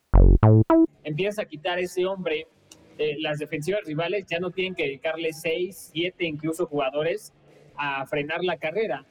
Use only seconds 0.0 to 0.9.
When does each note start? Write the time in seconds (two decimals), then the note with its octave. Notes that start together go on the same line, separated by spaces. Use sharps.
0.14 F#1
0.43 A2
0.70 E4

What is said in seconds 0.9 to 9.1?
empiezas a quitar ese hombre eh, las defensivas rivales ya no tienen que dedicarle seis, siete incluso jugadores a frenar la carrera.